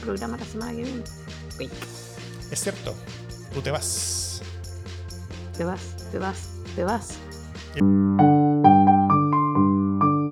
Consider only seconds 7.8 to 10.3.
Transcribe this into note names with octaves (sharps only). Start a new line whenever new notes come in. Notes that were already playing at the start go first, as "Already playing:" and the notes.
Already playing: G2
D3 F#5
G2 G5
G5
D3 D6
C6
G2 C6
D3 D6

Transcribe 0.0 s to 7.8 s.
programa la semana que viene? Es cierto, tú te vas. Te vas, te vas, te vas. ¿Y